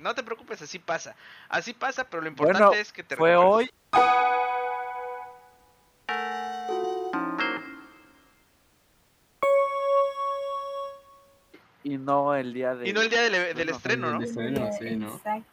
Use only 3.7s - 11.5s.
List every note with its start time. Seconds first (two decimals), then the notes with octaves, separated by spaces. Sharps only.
3.93 B4 F#5 G#5 D#6
6.09 A3 A#4 F#5 G#5
6.69 F4 F#4 A4
7.13 F3 C#4 D#4 E4
7.38 F#3 A#3 C5
9.43 C#5 C#6